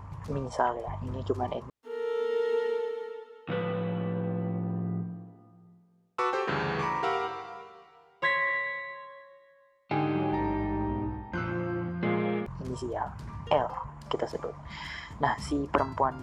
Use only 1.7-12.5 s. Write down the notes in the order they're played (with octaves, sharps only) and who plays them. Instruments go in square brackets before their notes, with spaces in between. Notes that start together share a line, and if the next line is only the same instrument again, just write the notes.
[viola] A4 A#4
[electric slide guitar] A2 F3 B4
[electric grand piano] F#4 B4 A5 C#6 D6 E6
G4 A4 C5 G5
D2 G2 C#3 E3
A#5 B5 C#6 D6
G4 A#4 F5 F#5 B5 E6
[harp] C#5 C6 G#6 A#6 B6
[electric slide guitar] G#2 D#4 G4 [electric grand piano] D3 G5 G#5
[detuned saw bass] F#3
[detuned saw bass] A1 [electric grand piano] G5 A5 A#5
[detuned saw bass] B1
[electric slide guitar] F2 A#2 [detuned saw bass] F3 [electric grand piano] E6 F#6 G6
[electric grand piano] A#2 G#3 D#5 [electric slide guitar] A#3